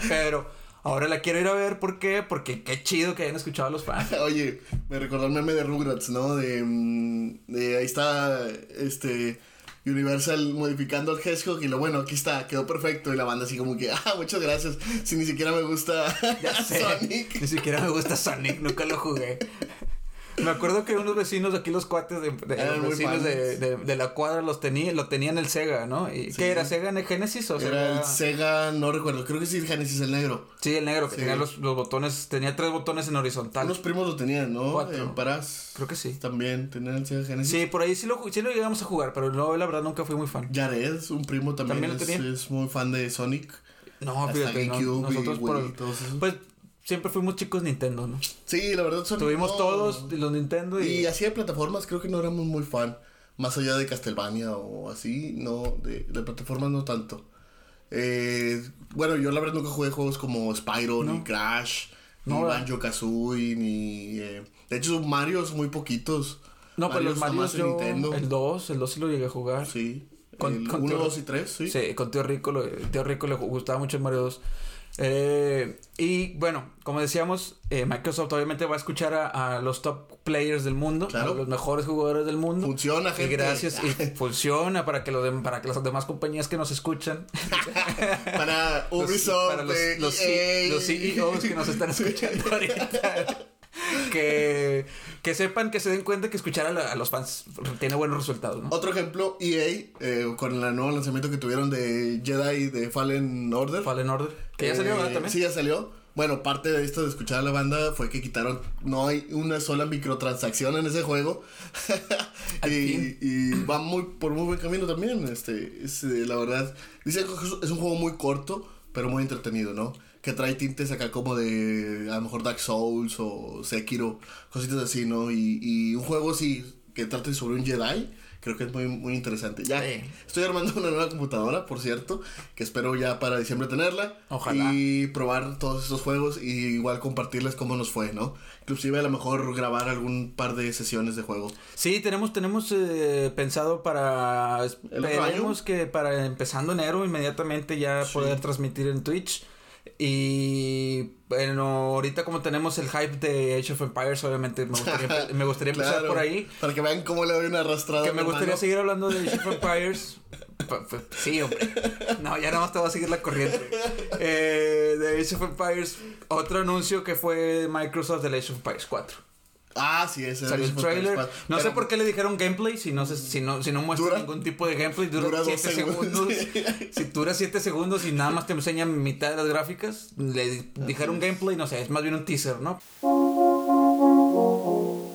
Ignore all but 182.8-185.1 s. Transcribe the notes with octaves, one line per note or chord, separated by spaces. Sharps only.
C#4 F4
C#4 F4
C#4 F4
C#4 F4
F#3 A#3
F3 G#3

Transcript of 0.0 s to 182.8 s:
Pero ahora la quiero ir a ver, ¿por qué? Porque qué chido que hayan escuchado a los fans. Oye, me recordó el meme de Rugrats, ¿no? De, mm, de ahí está este Universal modificando el Hedgehog y lo bueno, aquí está, quedó perfecto. Y la banda así como que, ah, muchas gracias. Si ni siquiera me gusta Ya sé, Sonic. Ni siquiera me gusta Sonic, nunca lo jugué. Me acuerdo que unos vecinos aquí, los cuates de, de los vecinos de, de- de la cuadra los tenía, lo tenían el Sega, ¿no? ¿Y Sí. qué era? ¿Sega en Genesis o Era Sega? el Sega, no recuerdo, creo que sí, el Genesis el negro. Sí, el negro, que Sí. tenía los, los botones, tenía tres botones en horizontal. Unos primos lo tenían, ¿no? Cuatro. En Paras. Creo que sí. También tenían el Sega Genesis. Sí, por ahí sí lo, sí lo llegamos a jugar, pero no, la verdad nunca fui muy fan. Jared, un primo también, ¿También lo es, tenía? es muy fan de Sonic. No, fíjate, no, y nosotros por y el- eso. Pues siempre fuimos chicos Nintendo, ¿no? Sí, la verdad Sonic Tuvimos no- todos los Nintendo y... Y así de plataformas creo que no éramos muy fan. Más allá de Castlevania o así, no, de, de plataformas no tanto. Eh, bueno, yo la verdad nunca jugué juegos como Spyro, ni Crash, No, ni. Banjo Kazooie, ni. eh, de hecho, Marios muy poquitos. No, pero los Marios yo... Nintendo. El 2, el 2 sí lo llegué a jugar. Sí. Con- el con 1, Tío- 2 y 3, sí. Sí, con Tío Rico, lo- Tío Rico le gustaba mucho el Mario 2. Eh, y bueno, como decíamos, eh, Microsoft obviamente va a escuchar a, a los top players del mundo, Claro. a los mejores jugadores del mundo. Funciona, Y gente. gracias, y funciona para que, los dem- para que las demás compañías que nos escuchan, Para los- Ubisoft, para los, los, EA. los CEOs que nos están escuchando ahorita, que, que sepan, que se den cuenta que escuchar a, la- a los fans tiene buenos resultados, ¿no? Otro ejemplo, EA, eh, con el nuevo lanzamiento que tuvieron de Jedi de Fallen Order. Fallen Order, que ya salió, Eh, ¿verdad? También. Sí, ya salió. Bueno, parte de esto de escuchar a la banda fue que quitaron, no hay una sola microtransacción en ese juego. Y, va muy por muy buen camino también. Este, es, eh, la verdad, dice que es un juego muy corto, pero muy entretenido, ¿no? Que trae tintes acá como de a lo mejor Dark Souls o Sekiro, cositas así, ¿no? Y, y un juego así que trate sobre un Jedi, creo que es muy, muy interesante. Ya Sí. estoy armando una nueva computadora, por cierto, que espero ya para diciembre tenerla. Ojalá. Y probar todos estos juegos y igual compartirles cómo nos fue, ¿no? Inclusive a lo mejor grabar algún par de sesiones de juego. Sí, tenemos, tenemos eh, pensado para. ¿El otro Esperemos que para empezando enero inmediatamente ya Sí. poder transmitir en Twitch. Y bueno, ahorita como tenemos el hype de Age of Empires, obviamente me gustaría, me gustaría empezar Claro, por ahí. Para que vean cómo le doy una arrastrada. Que me gustaría seguir hablando de Age of Empires. Sí, hombre. No, ya nada más te voy a seguir la corriente. Eh, de Age of Empires, otro anuncio que fue Microsoft del Age of Empires 4. Ah, sí, ese Salió el trailer. No sé por qué le dijeron gameplay si no, se- si no, si no muestra Dura- ningún tipo de gameplay. Dura dura dos 7 segundos. segundos. si dura 7 segundos y nada más te enseñan mitad de las gráficas. Le dijeron gameplay, no sé, es más bien un teaser, ¿no?